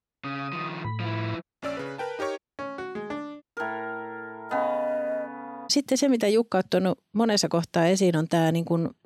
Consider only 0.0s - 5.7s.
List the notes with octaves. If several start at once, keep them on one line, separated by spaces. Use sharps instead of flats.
C#3 D#6
D#3 F3
A2 B5
F3 E4
A#1 C#4 D5 E6
C#3 B4
A#4 B4 G5 A5
D#4 G4 A#4 C#5 C#6
C#4
F#4
G#3
D4
A2 A#4
C#3 B3 D#5